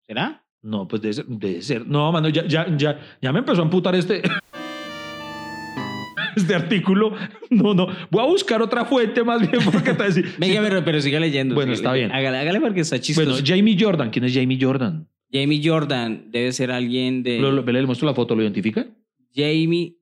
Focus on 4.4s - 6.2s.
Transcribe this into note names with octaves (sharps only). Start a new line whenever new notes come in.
E3 B3 D#4 C5 D5
E2 A2 D#3 A#4
A5
G#2 C3 B5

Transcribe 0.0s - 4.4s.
¿Será? No, pues debe ser. debe ser. No, mano, ya, ya, ya, ya me empezó a amputar este,